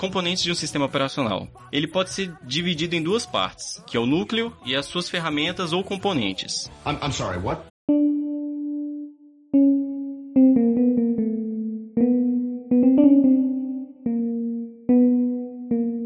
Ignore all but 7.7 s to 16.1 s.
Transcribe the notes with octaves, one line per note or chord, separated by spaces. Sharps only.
D4
C#4
C4
A#3
B3
A#3
A3
A#3
B3
B3
C4
D4
C#4
C4
A#3
B3
A#3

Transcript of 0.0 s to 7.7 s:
componentes de um sistema operacional. Ele pode ser dividido em duas partes, que é o núcleo e as suas ferramentas ou componentes. I'm, I'm sorry, what?